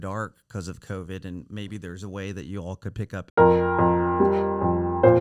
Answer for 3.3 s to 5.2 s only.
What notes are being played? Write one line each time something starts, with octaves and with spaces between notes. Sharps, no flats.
F2 A#4
F2
G3
F2
A#2 C5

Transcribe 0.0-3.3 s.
dark because of COVID, and maybe there's a way that you all could pick up